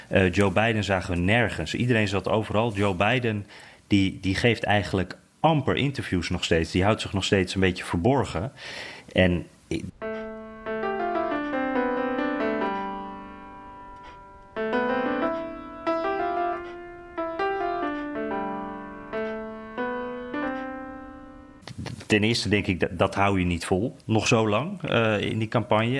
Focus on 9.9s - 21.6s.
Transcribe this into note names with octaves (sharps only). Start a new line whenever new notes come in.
A3
A3
G4
F4
E4
D4
C4
B3
C4
D4
A3
G3
A3
B3
C4
D4
E4
E4
G4
F4
F4
F4
E4
G4
F4
D4
A3
G3
A3
B3
D4
C4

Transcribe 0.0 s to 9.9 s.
Joe Biden zagen we nergens. Iedereen zat overal. Joe Biden die, die geeft eigenlijk amper interviews nog steeds. Die houdt zich nog steeds een beetje verborgen. En